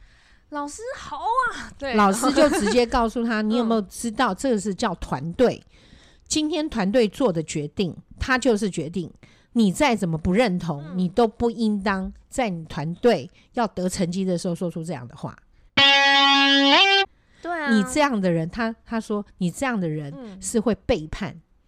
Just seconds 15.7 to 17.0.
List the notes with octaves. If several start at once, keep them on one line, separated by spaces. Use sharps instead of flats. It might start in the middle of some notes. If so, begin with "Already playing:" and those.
C#4
G4